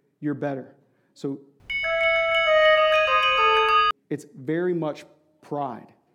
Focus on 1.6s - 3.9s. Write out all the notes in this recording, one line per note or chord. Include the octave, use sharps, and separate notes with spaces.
C#7 F#7
E5 G#6
C#7 F#7
G#6
C#7 F#7
D#5 G#6
C#7 F#7
D#5 D#6
G#6 D#7 F#7
C5 D#6
G#6 D#7 F#7
A4 D#6
G#6 D#7 F#7
D#6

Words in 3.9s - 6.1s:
it's very much pride.